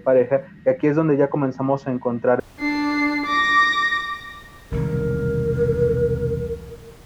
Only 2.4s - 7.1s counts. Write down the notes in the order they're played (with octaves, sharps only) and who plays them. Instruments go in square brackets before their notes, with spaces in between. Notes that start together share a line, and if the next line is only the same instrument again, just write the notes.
[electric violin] D4 C7
D6 A#6
[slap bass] E1 C2 D#3 [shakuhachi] A#4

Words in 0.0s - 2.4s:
pareja, y aquí es donde ya comenzamos a encontrar